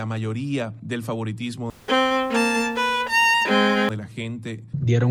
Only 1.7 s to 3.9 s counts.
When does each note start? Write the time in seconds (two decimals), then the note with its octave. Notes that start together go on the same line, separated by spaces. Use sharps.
1.88 C4
2.30 A#3 A5
2.76 B4
3.09 A#5
3.46 G#3 C4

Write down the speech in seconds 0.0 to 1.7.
mayoría del favoritismo